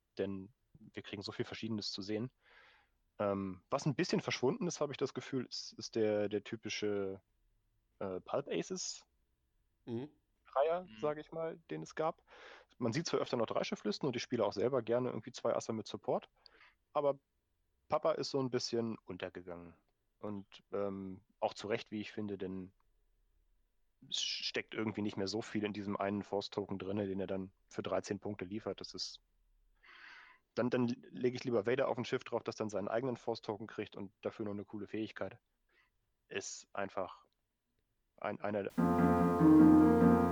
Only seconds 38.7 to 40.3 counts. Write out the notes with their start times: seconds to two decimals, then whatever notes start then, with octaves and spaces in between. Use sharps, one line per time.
38.78 F2
38.98 F2
39.19 F2
39.39 D#3
39.59 F2
39.81 A#3
40.00 F2